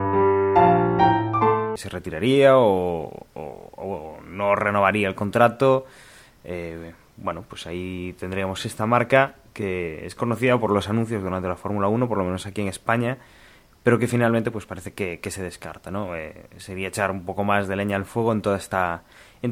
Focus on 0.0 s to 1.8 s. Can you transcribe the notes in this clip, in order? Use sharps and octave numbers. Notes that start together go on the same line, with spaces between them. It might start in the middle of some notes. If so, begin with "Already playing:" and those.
Already playing: G2
G3
A#1 F5 A5
A2 G5 A#5
D6
A3 A5 C6